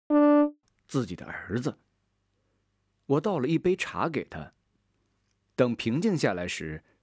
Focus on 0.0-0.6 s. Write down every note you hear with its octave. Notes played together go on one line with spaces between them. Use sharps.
D4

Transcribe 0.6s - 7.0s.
自己的儿子。我倒了一杯茶给他，等平静下来时，